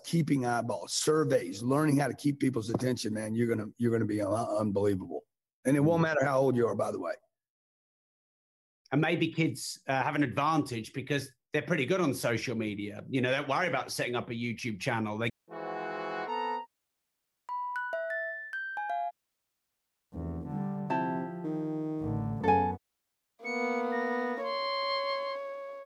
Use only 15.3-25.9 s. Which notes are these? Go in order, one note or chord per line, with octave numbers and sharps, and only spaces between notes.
E3 F3 G#3 C4 F#4
B3 C4 A4 A#5
B5
F#6
E5
A6
G6
G#5
F5
F1 E2
D3 G3
C3 F3 E4 G4 A5
D#3
A1 D3
F#2 C#3 B3 A4 G#5
A#3 B3 C#7
A#6
C#5 C6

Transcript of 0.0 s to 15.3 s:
keeping eyeballs, surveys, learning how to keep people's attention, man, you're gonna you're gonna be uh, unbelievable. And it won't mm. matter how old you are, by the way. And maybe kids uh, have an advantage because they're pretty good on social media. You know, they don't worry about setting up a YouTube channel. They